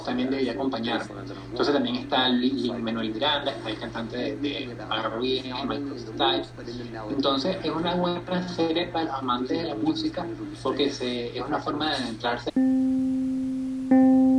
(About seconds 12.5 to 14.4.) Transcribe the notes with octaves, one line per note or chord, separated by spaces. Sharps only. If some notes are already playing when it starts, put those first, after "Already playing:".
C4
C4